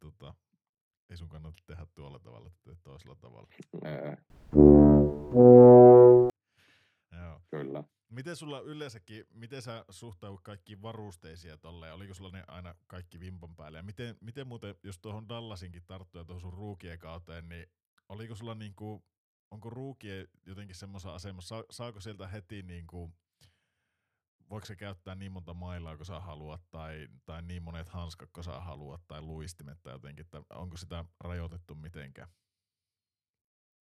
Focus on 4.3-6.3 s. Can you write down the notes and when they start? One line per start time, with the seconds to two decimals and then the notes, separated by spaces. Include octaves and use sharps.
4.55 D2
5.34 B2